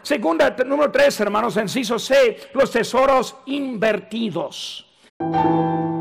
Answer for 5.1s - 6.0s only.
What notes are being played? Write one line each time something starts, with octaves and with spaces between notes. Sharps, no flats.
E3 G5
G5
A5
E3